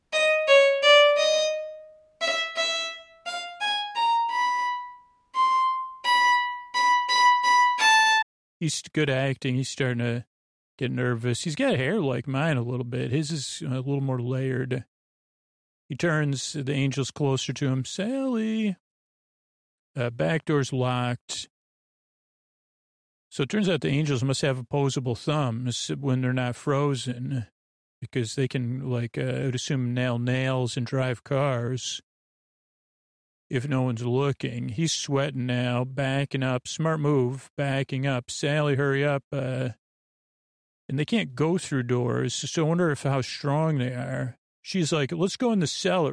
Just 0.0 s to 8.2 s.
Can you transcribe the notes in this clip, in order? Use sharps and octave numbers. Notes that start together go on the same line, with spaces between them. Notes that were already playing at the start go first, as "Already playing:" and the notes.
D#5
C#5
D5
D#5
E5
E5
F5
G#5
A#5
B5
C6
B5
B5
B5
B5
A5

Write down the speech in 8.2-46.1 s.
he's good acting. He's starting to get nervous. He's got hair like mine a little bit. His is a little more layered. He turns the angels closer to him. Sally. Uh, back door's locked. So it turns out the angels must have opposable thumbs when they're not frozen because they can, like, uh, I would assume nail nails and drive cars if no one's looking. He's sweating now, backing up. Smart move, backing up. Sally, hurry up. Uh, and they can't go through doors. So I wonder if how strong they are. She's like, let's go in the cellar.